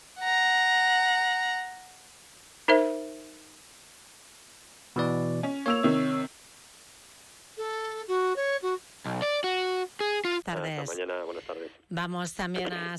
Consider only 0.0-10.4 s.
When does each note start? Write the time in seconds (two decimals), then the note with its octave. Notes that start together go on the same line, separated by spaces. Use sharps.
0.19 F#5 A#5
2.68 D#4 A#4 C5 E5
4.96 B2 E3 D5
5.43 C#4
5.66 A#3 C#5 E6 F7
5.83 C3 D#3
7.57 A4
8.08 F#4
8.36 C#5
8.62 F#4
9.06 B1
9.22 D5
9.44 F#4
10.01 G#4
10.25 F4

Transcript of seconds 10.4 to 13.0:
tardes. Hasta mañana, buenas tardes. Vamos también a